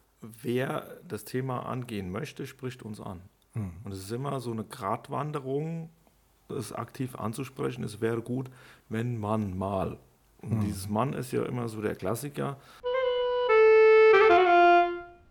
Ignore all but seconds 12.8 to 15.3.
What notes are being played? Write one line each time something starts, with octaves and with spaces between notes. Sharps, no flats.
B4
C5
B4
A4
G4
A4
F4
F#4
F4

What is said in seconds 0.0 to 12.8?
Wer das Thema angehen möchte, spricht uns an. Hm. Und es ist immer so eine Gratwanderung, das aktiv anzusprechen. Es wäre gut, wenn man mal. Und hm. dieses Mann ist ja immer so der Klassiker.